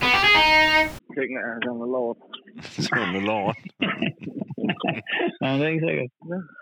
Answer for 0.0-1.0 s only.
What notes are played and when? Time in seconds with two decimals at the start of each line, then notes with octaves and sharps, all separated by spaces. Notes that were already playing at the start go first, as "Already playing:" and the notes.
0.03 B3
0.14 G4
0.24 G#4
0.35 D#4